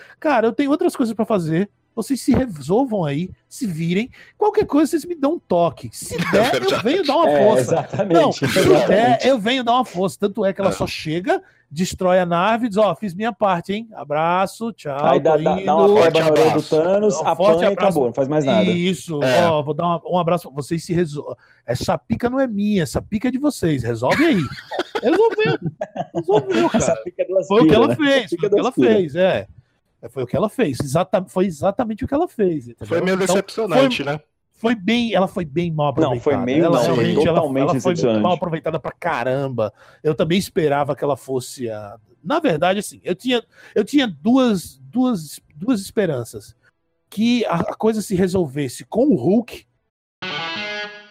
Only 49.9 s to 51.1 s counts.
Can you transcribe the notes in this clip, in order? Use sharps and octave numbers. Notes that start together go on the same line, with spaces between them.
F#3
D3
E3
E4
G#3